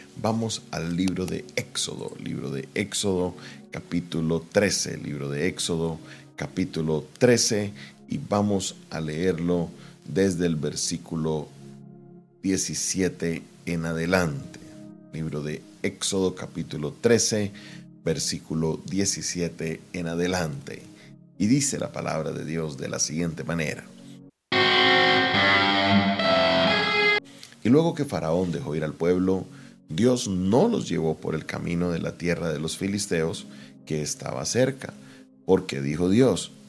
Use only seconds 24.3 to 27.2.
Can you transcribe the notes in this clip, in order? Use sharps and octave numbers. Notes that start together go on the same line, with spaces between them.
C4 F#4
G2
F2 E5
G#4 G#5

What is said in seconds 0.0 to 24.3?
Vamos al libro de Éxodo, libro de Éxodo capítulo 13, libro de Éxodo capítulo 13 y vamos a leerlo desde el versículo 17 en adelante. Libro de Éxodo capítulo 13, versículo 17 en adelante. Y dice la palabra de Dios de la siguiente manera.